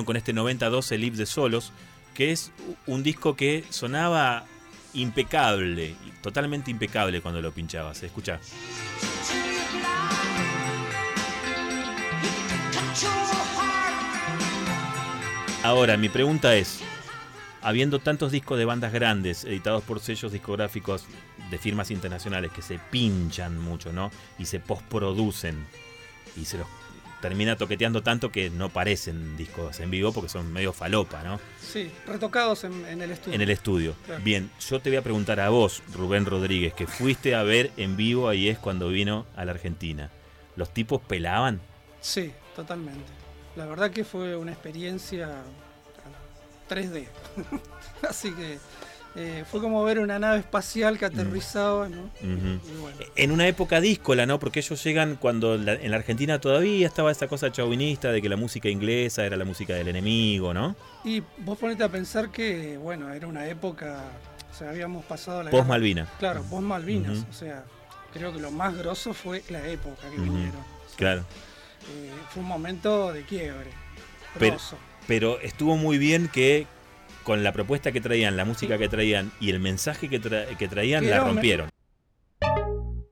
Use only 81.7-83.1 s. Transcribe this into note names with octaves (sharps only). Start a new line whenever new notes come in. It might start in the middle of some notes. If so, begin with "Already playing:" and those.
F#2 C3 D5 D#5 A5
A#1 G#4